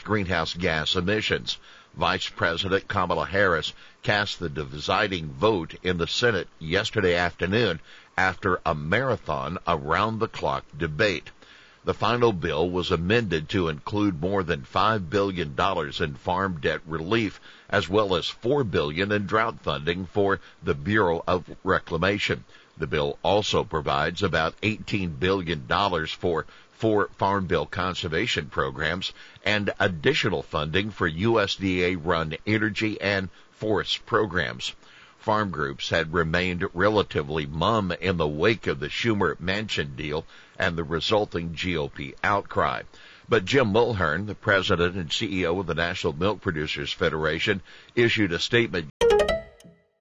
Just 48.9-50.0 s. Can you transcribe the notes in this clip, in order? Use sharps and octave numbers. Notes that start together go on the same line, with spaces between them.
A#4
G#4
D#5
E5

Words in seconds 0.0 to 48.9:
greenhouse gas emissions. Vice President Kamala Harris cast the deciding vote in the Senate yesterday afternoon after a marathon around the clock debate. The final bill was amended to include more than $5 billion in farm debt relief as well as 4 billion in drought funding for the Bureau of Reclamation. The bill also provides about $18 billion for four Farm Bill conservation programs and additional funding for USDA run energy and forest programs farm groups had remained relatively mum in the wake of the Schumer Manchin deal and the resulting GOP outcry. But Jim Mulhern, the president and CEO of the National Milk Producers Federation, issued a statement